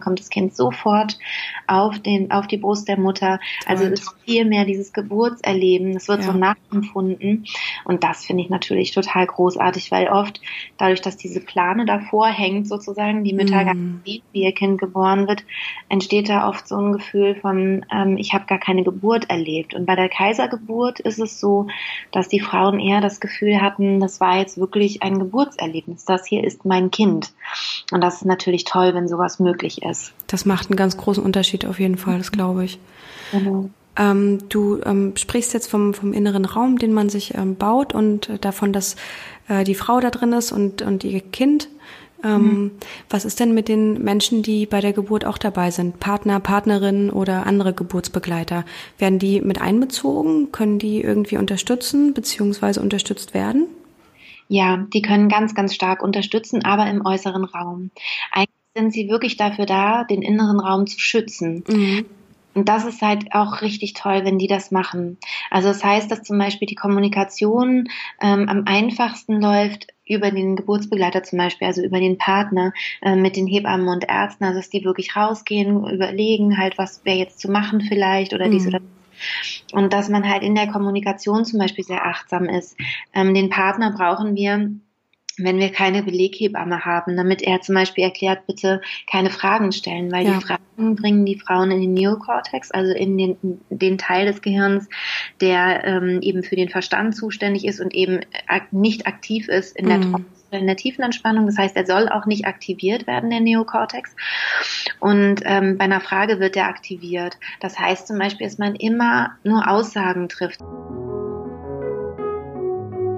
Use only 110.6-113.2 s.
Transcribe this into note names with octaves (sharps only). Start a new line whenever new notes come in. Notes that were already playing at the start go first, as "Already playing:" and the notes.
Already playing: E2
B3
B2
G#3
E2
B3
C#3
G#3 B4
E2
B3 G#4
C#3
B3 F#4
G#2
G#2 F#4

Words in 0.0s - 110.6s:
kommt das Kind sofort auf den, auf die Brust der Mutter. Also es ist viel mehr dieses Geburtserleben, es wird ja. so nachempfunden und das finde ich natürlich total großartig, weil oft dadurch, dass diese Plane davor hängt sozusagen, die Mütter mm. gar nicht sieht, wie ihr Kind geboren wird, entsteht da oft so ein Gefühl von, ähm, ich habe gar keine Geburt erlebt und bei der Kaisergeburt ist es so, dass die Frauen Frauen eher das Gefühl hatten, das war jetzt wirklich ein Geburtserlebnis. Das hier ist mein Kind. Und das ist natürlich toll, wenn sowas möglich ist. Das macht einen ganz großen Unterschied auf jeden Fall, das glaube ich. Genau. Ähm, du ähm, sprichst jetzt vom, vom inneren Raum, den man sich ähm, baut und äh, davon, dass äh, die Frau da drin ist und, und ihr Kind. Ähm, mhm. Was ist denn mit den Menschen, die bei der Geburt auch dabei sind? Partner, Partnerinnen oder andere Geburtsbegleiter? Werden die mit einbezogen? Können die irgendwie unterstützen bzw. unterstützt werden? Ja, die können ganz, ganz stark unterstützen, aber im äußeren Raum. Eigentlich sind sie wirklich dafür da, den inneren Raum zu schützen. Mhm. Und das ist halt auch richtig toll, wenn die das machen. Also das heißt, dass zum Beispiel die Kommunikation ähm, am einfachsten läuft über den Geburtsbegleiter zum Beispiel, also über den Partner äh, mit den Hebammen und Ärzten, also dass die wirklich rausgehen, überlegen halt, was wäre jetzt zu machen vielleicht oder mhm. dies oder das. Und dass man halt in der Kommunikation zum Beispiel sehr achtsam ist. Ähm, den Partner brauchen wir wenn wir keine Beleghebamme haben, damit er zum Beispiel erklärt, bitte keine Fragen stellen, weil ja. die Fragen bringen die Frauen in den Neokortex, also in den, den Teil des Gehirns, der ähm, eben für den Verstand zuständig ist und eben ak nicht aktiv ist in der mhm. In der tiefen Entspannung. Das heißt, er soll auch nicht aktiviert werden, der Neokortex. Und ähm, bei einer Frage wird er aktiviert. Das heißt zum Beispiel, dass man immer nur Aussagen trifft.